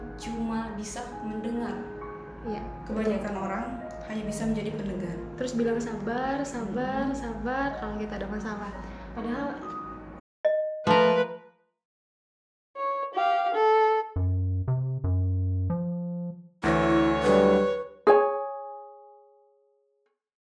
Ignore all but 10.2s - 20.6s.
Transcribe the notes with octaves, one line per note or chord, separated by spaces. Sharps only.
D#5
F3 A3 A#4 B4
C#5
G4 F5
A4
F#2
C3
F#2
F3
D2 E3 E4 C#5 A#6
D3 F#3 G3 B4
G#4 C#5 G#5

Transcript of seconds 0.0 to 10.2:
cuma bisa mendengar ya kebanyakan betul. orang hanya bisa menjadi pendengar terus bilang sabar sabar hmm. sabar kalau kita ada masalah padahal